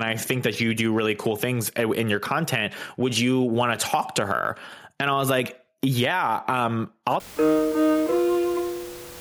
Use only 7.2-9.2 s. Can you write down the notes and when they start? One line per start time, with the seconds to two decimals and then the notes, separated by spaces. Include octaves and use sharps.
7.38 D#4 A#4
7.74 D#4
8.09 F4 B4